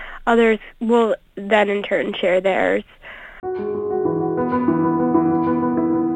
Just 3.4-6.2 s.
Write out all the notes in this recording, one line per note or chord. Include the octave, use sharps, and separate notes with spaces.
F#4
G#3
G#3
F#4
E3
F#4
B3
B3
E3
B3
B3
E3
B3
B3
B3
E4
B3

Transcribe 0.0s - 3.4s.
others will then in turn share theirs.